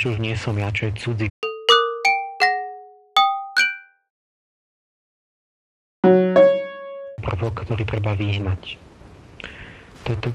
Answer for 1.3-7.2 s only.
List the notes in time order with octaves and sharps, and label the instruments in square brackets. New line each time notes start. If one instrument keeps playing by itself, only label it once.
[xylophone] A4
A#4 D6 D#6 F#6
G5 D7
G#4 F#5 A#6
G5 D#6
F#6 G6 D7 F#7
[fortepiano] F#3
C#5